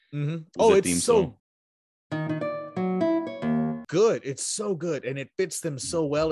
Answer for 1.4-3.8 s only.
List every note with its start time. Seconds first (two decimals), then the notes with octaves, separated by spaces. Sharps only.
2.12 D#3
2.29 D#3
2.41 D5
2.76 F#3
3.01 E4
3.27 C#5
3.42 D#2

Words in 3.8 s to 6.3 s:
good. It's so good, and it fits them so well.